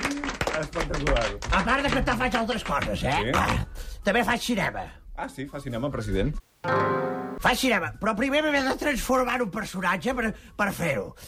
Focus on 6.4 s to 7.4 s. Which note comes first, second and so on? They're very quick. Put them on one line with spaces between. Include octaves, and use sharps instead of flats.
F3 C4 G3 G#3 B3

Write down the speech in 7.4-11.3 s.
Faig cinema, però primer m'he de transformar un personatge per, per fer-ho.